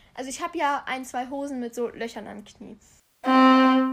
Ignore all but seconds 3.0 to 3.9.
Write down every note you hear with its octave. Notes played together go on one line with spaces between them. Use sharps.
C4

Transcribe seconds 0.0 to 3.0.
also ich habe ja ein, zwei Hosen mit so Löchern am Knie,